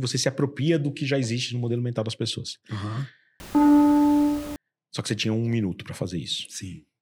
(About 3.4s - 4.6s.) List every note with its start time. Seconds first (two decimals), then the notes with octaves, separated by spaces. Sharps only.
3.55 D4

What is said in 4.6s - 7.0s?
Só que você tinha um minuto para fazer isso. Sim.